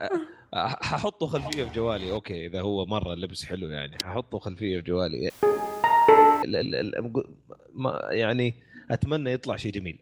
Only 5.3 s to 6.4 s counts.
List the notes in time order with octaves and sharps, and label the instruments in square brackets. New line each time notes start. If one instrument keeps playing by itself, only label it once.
[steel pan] G#4
A#5
A4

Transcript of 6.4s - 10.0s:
ال- ال- ال- ما يعني أتمنى يطلع شيء جميل.